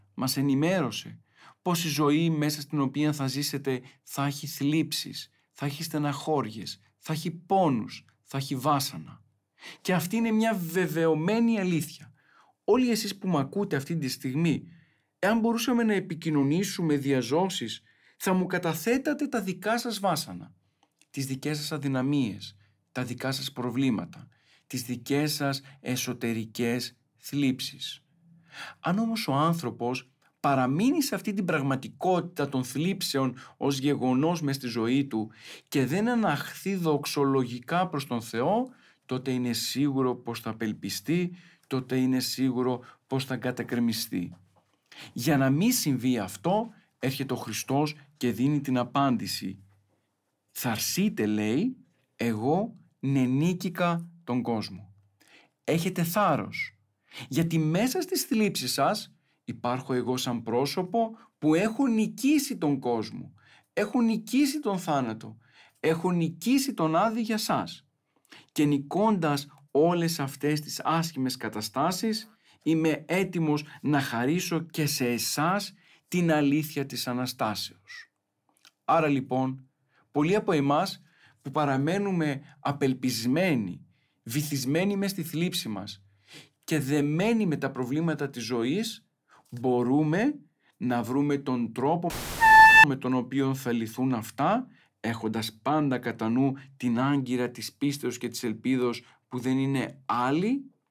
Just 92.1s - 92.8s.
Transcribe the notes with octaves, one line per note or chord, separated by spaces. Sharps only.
A5